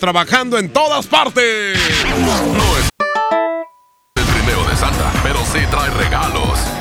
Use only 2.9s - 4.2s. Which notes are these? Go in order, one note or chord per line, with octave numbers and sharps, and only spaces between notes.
D5
A4
E4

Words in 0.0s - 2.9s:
trabajando en todas partes. No es